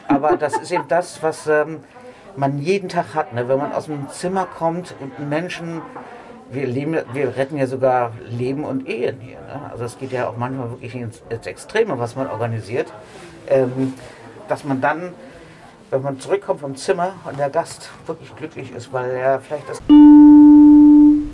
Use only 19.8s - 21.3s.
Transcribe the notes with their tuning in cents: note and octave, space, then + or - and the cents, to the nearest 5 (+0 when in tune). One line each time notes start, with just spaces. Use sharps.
D4 +15